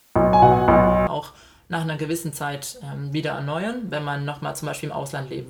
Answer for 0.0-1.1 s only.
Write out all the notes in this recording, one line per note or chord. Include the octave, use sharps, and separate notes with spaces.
B1
G#5
B2 F#5
B1